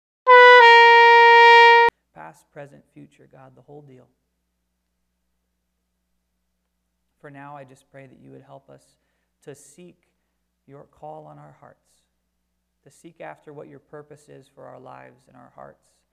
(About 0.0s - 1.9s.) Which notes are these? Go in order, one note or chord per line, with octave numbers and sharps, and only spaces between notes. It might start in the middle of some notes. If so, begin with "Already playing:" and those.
B4
A#4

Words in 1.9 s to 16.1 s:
past, present, future, God, the whole deal. For now, I just pray that you would help us to seek your call on our hearts, to seek after what your purpose is for our lives and our hearts,